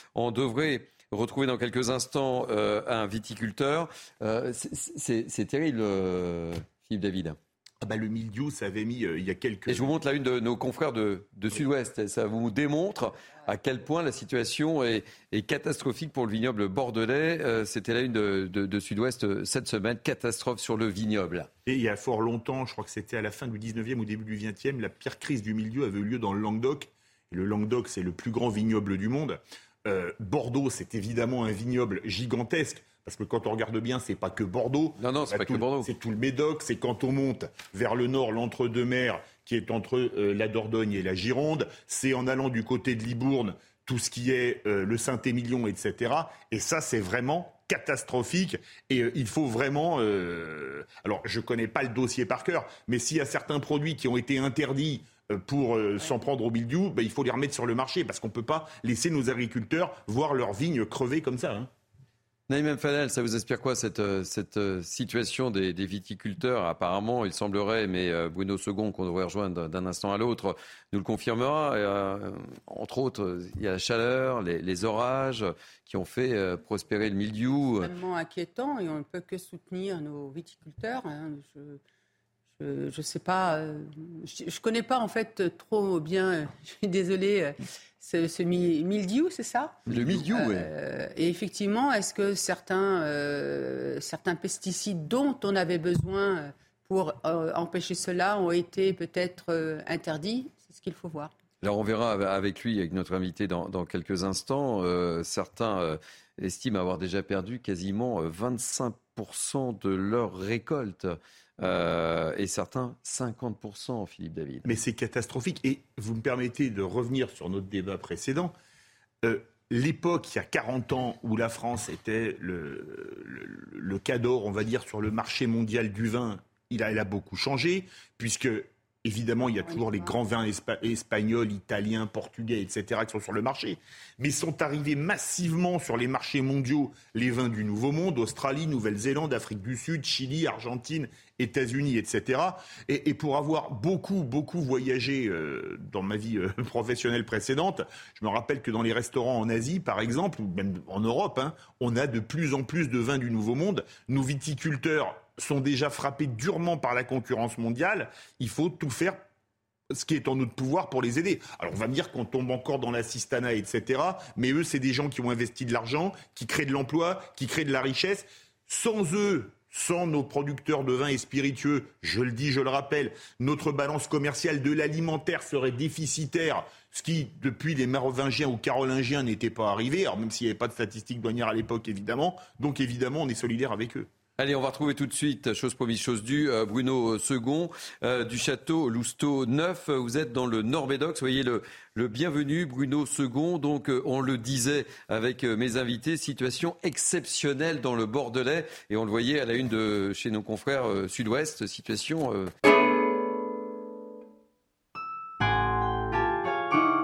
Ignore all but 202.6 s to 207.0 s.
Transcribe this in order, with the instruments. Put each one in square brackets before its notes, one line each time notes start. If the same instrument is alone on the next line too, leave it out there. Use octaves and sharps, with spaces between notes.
[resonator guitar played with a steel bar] A3 B3 D4 G#4 C#5
[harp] E6
A1 F#5 G#5 C6 D7
G5
F4 G4 G#5 A5
G#4 C#5 F5 G#5
D#4 E4 F#5 C#6 D6 F6